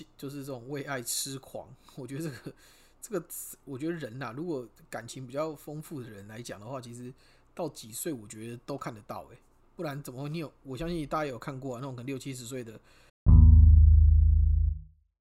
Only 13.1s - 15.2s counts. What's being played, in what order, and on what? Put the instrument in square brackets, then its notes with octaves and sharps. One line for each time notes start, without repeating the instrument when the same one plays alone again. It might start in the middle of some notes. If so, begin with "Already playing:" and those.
[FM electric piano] G1 D#2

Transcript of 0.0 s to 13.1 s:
就是这种为爱痴狂， 我觉得这个这个，我觉得人呐，如果感情比较丰富的人来讲的话，其实到几岁，我觉得都看得到。诶，不然怎么会？你有？我相信大家有看过啊，那种可能六七十岁的